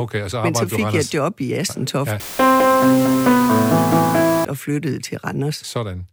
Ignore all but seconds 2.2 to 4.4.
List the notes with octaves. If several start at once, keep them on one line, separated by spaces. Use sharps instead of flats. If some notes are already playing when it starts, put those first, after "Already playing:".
C4
C4
C3
C3
B3
A2
E3
E3
E4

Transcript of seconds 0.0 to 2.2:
Okay, og så men så fik jeg job i Assentoft ja.